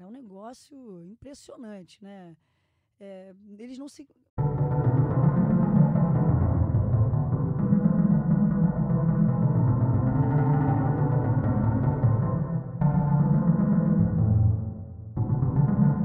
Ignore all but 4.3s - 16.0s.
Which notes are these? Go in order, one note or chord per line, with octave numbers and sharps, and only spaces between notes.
B2 D3
B2 D3
B2 D3
A2 C3
B2 D3
C3 E3
D3 F3
F3 A3
F3 A3
E3 G#3
D3 F3
C3 E3
B2 D3
E2 G#2
F2 A2
F2 A2
G#2 B2
A2 C3
B2 D3
C3 E3
E3 G#3
E3 G#3
F3 A3
E3 G#3
D3 F3
E3 G#3
E3 G#3
D3 F3
C3 E3
C3 E3
E3 G#3
C3 E3
B2 D3
A2 C3
G#2 B2
A2 C3
G#2 B2
C3
D3
C3
D3
C3
D3
C3
D3
A2 C3
B2 D3
B2 D3
B2 D3
A2 C3
G#2 B2
A2 C3
B2 D3
A2 C3
C3 E3
D3 F3
D3 F3
D3 F3
E3 G#3
F3 A3
E3 G#3
E3 G#3
F3 A3
E3 G#3
G#2 B2
F2 A2
G#2 B2
B2 D3
C3 E3
D3 F3
E3 G#3
D3 F3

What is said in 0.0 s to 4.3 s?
É um negócio impressionante, né? É, eles não se.